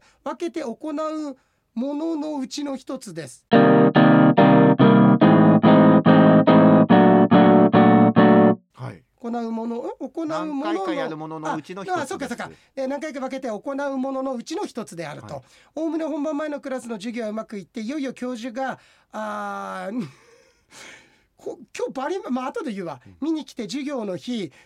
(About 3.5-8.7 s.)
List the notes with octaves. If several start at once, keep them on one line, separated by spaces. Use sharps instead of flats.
C3 D#3 G3 A#3
C3 D#3 G3 A#3
C3 D#3 G3 A#3
C3 D#3 G3 A#3
A2 E3 G#3 C4 D#4
A2 E3 G#3 C4 D#4
A2 E3 G#3 C4 D#4
A2 E3 G#3 C4 D#4
A#2 F#3 A3 D4 F#4
A#2 F#3 A3 D4 F#4
A#2 F#3 A3 D4 F#4
A#2 F#3 A3 D4 F#4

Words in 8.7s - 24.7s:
はい行うものん？行うものの。何回かやるもののうちの一つああそうかそうか、えー何回か分けて行うもののうちの一つであると。はい。おおむね本番前のクラスの授業はうまくいっていよいよ教授があ今日バリまあ後で言うわ。見に来て授業の日